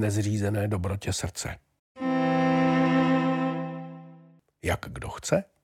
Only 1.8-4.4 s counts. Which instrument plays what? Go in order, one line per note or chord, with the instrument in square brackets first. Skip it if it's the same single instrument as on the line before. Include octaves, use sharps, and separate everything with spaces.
[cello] E3 C4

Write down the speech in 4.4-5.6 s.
jak kdo chce